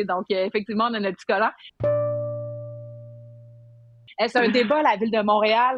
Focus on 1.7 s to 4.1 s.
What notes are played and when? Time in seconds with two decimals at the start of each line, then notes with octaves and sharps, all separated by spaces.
1.80 A#2 D5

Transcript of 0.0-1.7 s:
Donc, euh, effectivement, on a notre petit collant.